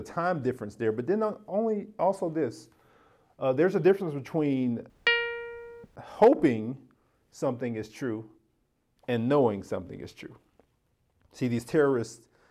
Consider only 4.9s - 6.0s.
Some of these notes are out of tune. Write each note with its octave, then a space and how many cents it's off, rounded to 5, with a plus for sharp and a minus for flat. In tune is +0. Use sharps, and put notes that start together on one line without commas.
A#4 +15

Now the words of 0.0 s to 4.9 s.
time difference there. But then only also this uh, there's a difference between